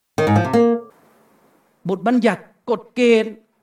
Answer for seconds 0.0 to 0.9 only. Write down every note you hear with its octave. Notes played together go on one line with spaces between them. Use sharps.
D#3
G#2
F3
C3
A#3